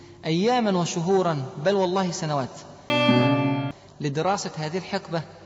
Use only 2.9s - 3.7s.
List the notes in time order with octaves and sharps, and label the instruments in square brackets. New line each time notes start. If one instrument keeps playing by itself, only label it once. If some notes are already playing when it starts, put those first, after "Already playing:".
Already playing: [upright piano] B2 [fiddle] D4
[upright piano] B2
C#3